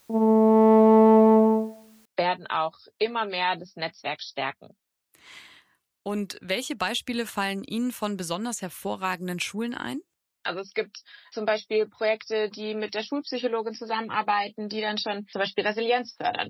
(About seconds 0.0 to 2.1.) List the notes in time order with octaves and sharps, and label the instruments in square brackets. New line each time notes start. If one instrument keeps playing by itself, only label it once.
[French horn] A3